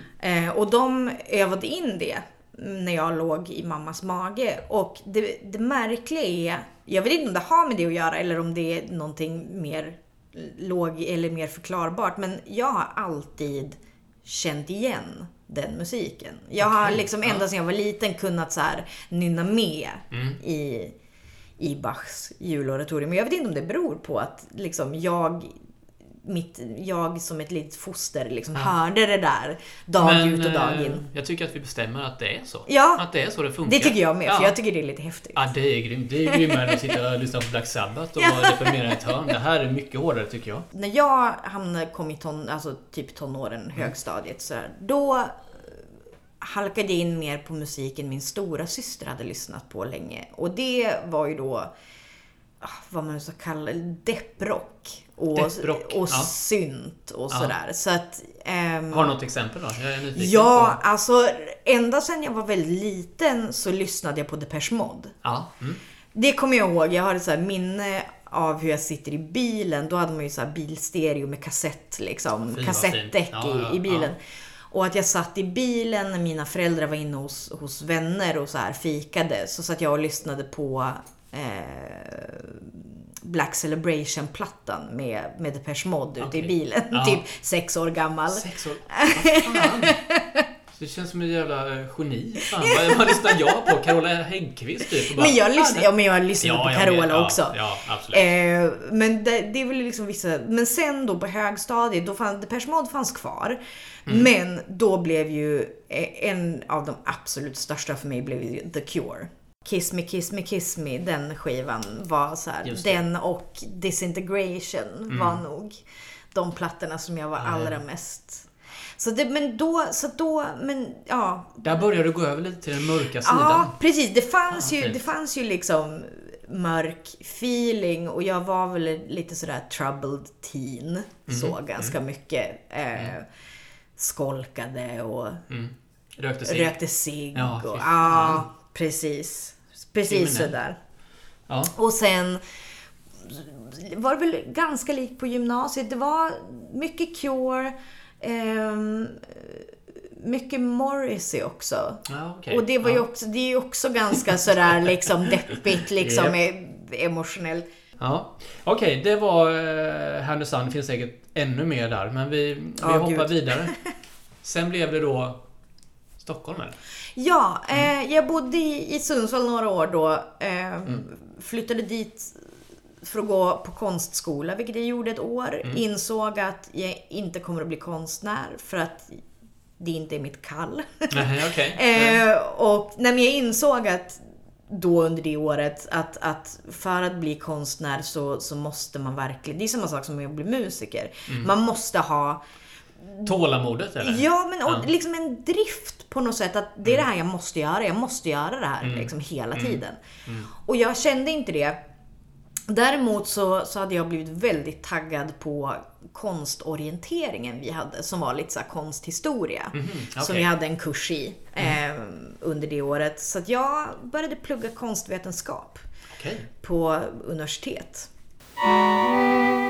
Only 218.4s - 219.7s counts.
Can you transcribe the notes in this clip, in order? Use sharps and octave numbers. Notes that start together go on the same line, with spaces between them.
G#3 F#4 D5 A#5 B5 C#6
B3 G4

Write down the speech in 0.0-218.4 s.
mm. Eh, och de övade in det när jag låg i mammas mage. Och det, det märkliga är, jag vet inte om det har med det att göra eller om det är någonting mer låg eller mer förklarbart. Men jag har alltid känt igen den musiken. Jag har Okej, liksom ända sedan jag var liten kunnat så här nynna med Mm. i, i Bachs juloratorium. Men jag vet inte om det beror på att liksom jag mitt, jag som ett litet foster liksom hörde det där dag ut och dag eh, in. jag tycker att vi bestämmer att det är så. Ja. Att det är så det funkar. Det tycker jag med, ja. för jag tycker det är lite häftigt. Ja, det är grymt. Det är grymmare än att sitta och lyssna på Black Sabbath och vara deprimerad i ett hörn. Det här är mycket hårdare tycker jag. När jag hamnade, kom i ton, alltså typ tonåren, Mm. högstadiet, så här, då eh, halkade jag in mer på musiken min stora syster hade lyssnat på länge. Och det var ju då, ah, vad man nu ska kalla det, depprock. Och, Depprock, och ja. synt och Ja. sådär. Så att... ehm, Har du något exempel då? Jag är nyfiken Ja, på... alltså ända sedan jag var väldigt liten så lyssnade jag på Depeche Mode. Ja. Mm. Det kommer jag ihåg. Jag har ett så minne av hur jag sitter i bilen. Då hade man ju så här bilstereo med kassett, liksom. Fy, kassettdäck ja, i, i bilen. Och att jag satt i bilen när mina föräldrar var inne hos, hos vänner och så här fikade. Så satt jag och lyssnade på eh, Black Celebration-plattan med, med Depeche Mode ute i Okej. bilen. Ja. typ sex år gammal. Sex år? Vad fan? Det känns som ett jävla eh, geni. Fan, vad, vad lyssnar jag på? Carola Häggkvist typ? Bara, Men jag lyssnar, ja, men jag lyssnar Ja, på jag Carola vet. Ja, också. ja, absolut. Eh, men det, det är väl liksom vissa... Men sen då på högstadiet, då fanns Depeche Mode fanns kvar. Mm. Men då blev ju eh, en av de absolut största för mig blev ju The Cure. Kiss Me Kiss Me Kiss Me, den skivan var så här. Mm. Den och Disintegration var nog de plattorna som jag var allra mest... Så det, men då, så då, men ja. Där började du gå över lite till den mörka sidan. Ja, precis. Det fanns, Ah, ju, fint. det fanns ju liksom mörk feeling och jag var väl lite sådär troubled teen. Mm. Så ganska mycket. Eh, Skolkade och Mm. Rökte cigg. rökte cigg. Ja, och, ja, precis. Precis Kriminell. sådär. Ja. Och sen var det väl ganska likt på gymnasiet. Det var mycket Cure, mycket Morrissey också. Ja, okej. Och det var ju också, det är ju också ganska sådär liksom deppigt liksom Japp. e- emotionellt. Ja, okej, det var eh, Härnösand. Det finns säkert ännu mer där, men vi, vi Ja, hoppar gud. vidare. Sen blev det då Stockholm, eller? Ja, eh, jag bodde i, Sundsvall några år då. Eh, Flyttade dit för att gå på konstskola, vilket jag gjorde ett år. Insåg att jag inte kommer att bli konstnär för att det inte är mitt kall. Nej, okej. Eh, och men jag insåg att då under det året att, att för att bli konstnär så, så måste man verkligen, det är samma sak som att bli musiker. Man måste ha, Tålamodet, eller? ja men och, Ja. liksom en drift på något sätt att det är det här jag måste göra, jag måste göra det här liksom hela tiden. Och jag kände inte det. Däremot så, så hade jag blivit väldigt taggad på konstorienteringen vi hade, som var lite så konsthistoria. Som Mhm, okej. vi hade en kurs i eh, under det året. Så jag började plugga konstvetenskap Okej. på universitet.